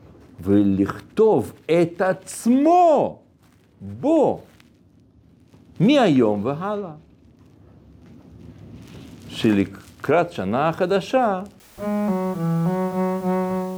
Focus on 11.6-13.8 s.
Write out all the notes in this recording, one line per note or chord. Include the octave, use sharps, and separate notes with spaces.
G#3
F#3
E3
F#3
F#3
F#3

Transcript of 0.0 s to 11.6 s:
ולכתוב את עצמו בו מהיום והלאה. שלקראת שנה החדשה